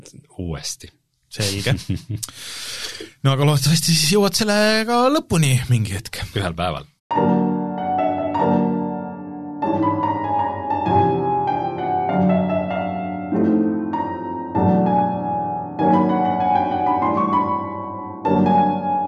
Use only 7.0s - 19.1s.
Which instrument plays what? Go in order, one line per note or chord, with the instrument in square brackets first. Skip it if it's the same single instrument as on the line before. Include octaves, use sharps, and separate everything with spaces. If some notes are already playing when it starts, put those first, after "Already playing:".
[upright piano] A#5
D3 F#3 A#3 A5
F#5
E5
E5
A#5
D3 F#3 A#3 A5
G#2 E3 G#3 C#4 A5
B5
A#5
G#5
A#5
A5
E2 C3 F3 G#5
G5
F#5
F#2 D3 F#3 F5
E5
E5
F5
A2 F3 A3 C4 D#4
A#5
E2 B2 F#3 A3 D4 A5
G#5
D#3 F#3 A#3 C#4 G#5
B5
F#5
F#5
G#5
G5
F#5
B5
A2 E3 G3 C6
C#6
B5
G2 D3 F#3 A#3 C#4 A5
G#5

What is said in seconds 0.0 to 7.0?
uuesti. selge. no aga loodetavasti siis jõuad sellega lõpuni mingi hetk ühel päeval.